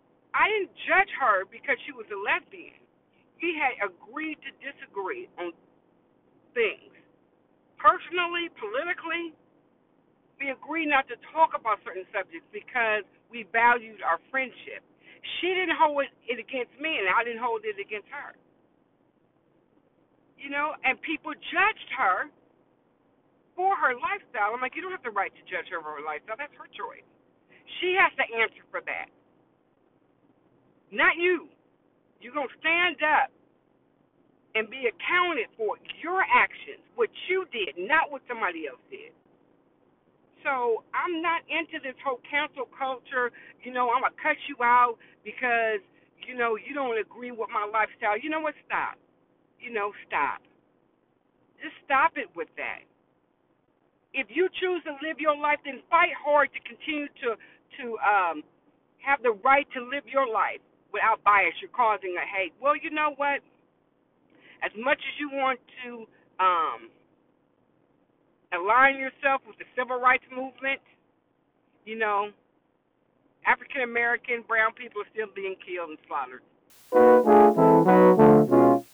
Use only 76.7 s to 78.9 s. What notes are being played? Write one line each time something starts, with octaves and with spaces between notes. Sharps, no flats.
A#3 D#4 F#4 B4
A3 D4 F4 G#4
E3 G#3 C4 E4 A4
F#3 B3 D#4 F#4 B4
D3 F3 A3
B2 G#3 C#4 F4